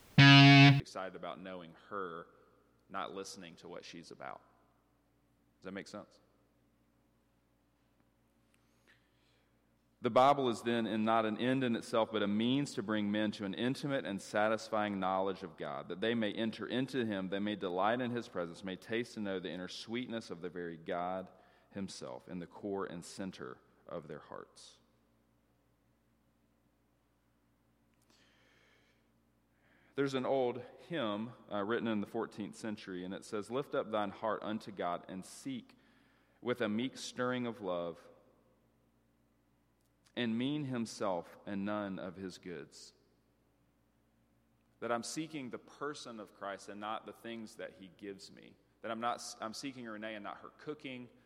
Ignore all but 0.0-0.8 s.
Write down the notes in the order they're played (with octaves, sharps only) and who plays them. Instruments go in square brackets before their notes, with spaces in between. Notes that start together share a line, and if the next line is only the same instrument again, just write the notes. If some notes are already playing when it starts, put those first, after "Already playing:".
[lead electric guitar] C#3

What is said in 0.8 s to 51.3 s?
excited about knowing her, not listening to what she's about. Does that make sense? The Bible is then in not an end in itself, but a means to bring men to an intimate and satisfying knowledge of God, that they may enter into Him, they may delight in His presence, may taste and know the inner sweetness of the very God himself in the core and center of their hearts. There's an old hymn uh, written in the 14th century, and it says, Lift up thine heart unto God and seek with a meek stirring of love, and mean himself and none of his goods. That I'm seeking the person of Christ and not the things that he gives me. That I'm not I'm seeking Renee and not her cooking,